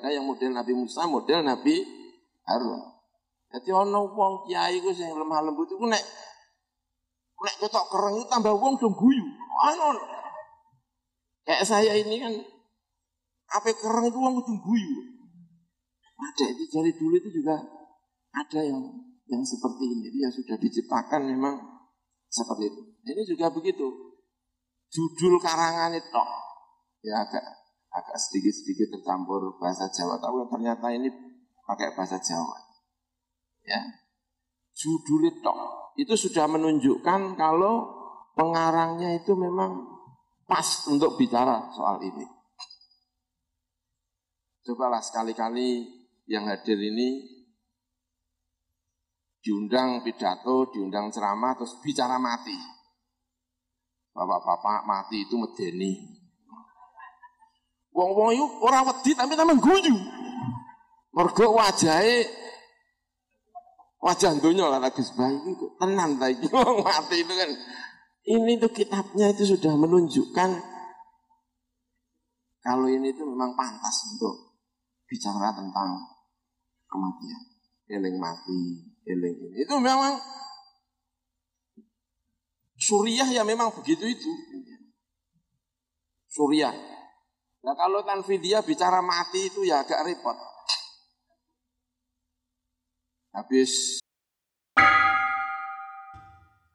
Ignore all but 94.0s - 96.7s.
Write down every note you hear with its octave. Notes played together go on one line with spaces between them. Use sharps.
G5 D#6 F6 G#6 B6 C7